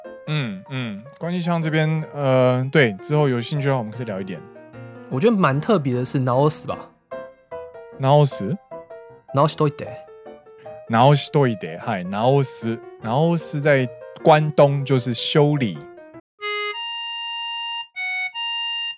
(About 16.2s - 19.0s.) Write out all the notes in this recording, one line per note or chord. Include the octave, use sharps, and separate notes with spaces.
G#4
A#5
F#5
A#5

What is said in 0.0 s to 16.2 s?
嗯嗯，关西腔这边，呃，对，之后有兴趣的话，我们可以聊一点。我觉得蛮特别的是直す吧，直す，直しといて，直しといて，嗨，直す，直す在关东就是修理，